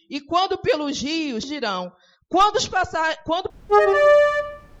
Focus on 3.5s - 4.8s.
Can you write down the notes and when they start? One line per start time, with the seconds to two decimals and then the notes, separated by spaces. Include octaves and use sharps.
3.72 G#4
3.79 D#5
3.86 G4
3.93 D5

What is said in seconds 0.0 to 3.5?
E quando pelos rios, dirão. Quando, passar, quando